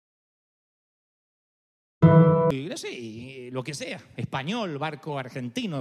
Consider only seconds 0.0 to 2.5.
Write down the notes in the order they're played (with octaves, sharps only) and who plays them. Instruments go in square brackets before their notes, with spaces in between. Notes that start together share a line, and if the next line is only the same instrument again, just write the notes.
[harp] E3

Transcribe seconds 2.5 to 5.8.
no sé, lo que sea, español, barco argentino,